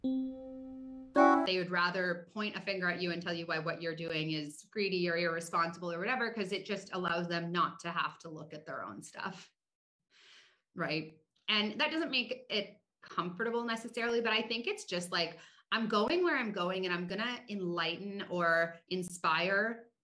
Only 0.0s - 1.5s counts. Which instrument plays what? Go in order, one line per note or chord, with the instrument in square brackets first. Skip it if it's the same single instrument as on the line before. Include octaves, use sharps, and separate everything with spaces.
[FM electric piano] C4
[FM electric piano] C#4 [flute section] E4 [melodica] F#4 [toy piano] D5 G5 G#5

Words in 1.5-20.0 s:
They would rather point a finger at you and tell you why what you're doing is greedy or irresponsible or whatever, because it just allows them not to have to look at their own stuff. Right. And that doesn't make it comfortable necessarily, but I think it's just like, I'm going where I'm going and I'm going to enlighten or inspire